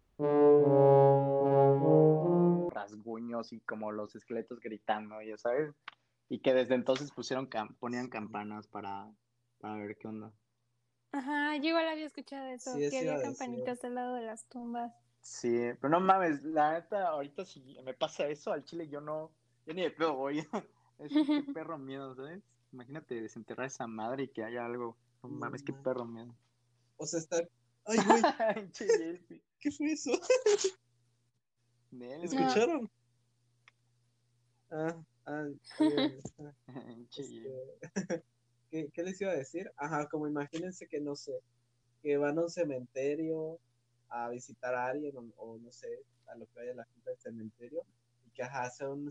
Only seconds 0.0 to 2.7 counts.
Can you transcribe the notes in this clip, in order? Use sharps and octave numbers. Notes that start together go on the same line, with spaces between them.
D3
C#3
C#3
D#3
F3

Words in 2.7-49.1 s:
rasguños y como los esqueletos gritando, ya sabes, y que desde entonces pusieron cam- ponían campanas para, para ver qué onda. Ajá, yo igual había escuchado eso, Sí, que había decir. campanitas al lado de las tumbas. Sí, pero no mames, la neta, ahorita si me pasa eso al chile, yo no, yo ni de pedo voy, es que qué perro miedo, ¿sabes? Imagínate desenterrar esa madre y que haya algo, no No mames, qué perro miedo. O sea, está. Ay, güey, ¿qué fue eso? No. ¿Escucharon? Ah, ah, eh, ah, este, ¿qué, qué les iba a decir? Ajá, como imagínense que no sé, que van a un cementerio a visitar a alguien o, o no sé, a lo que vaya la gente del cementerio y que ajá, sea un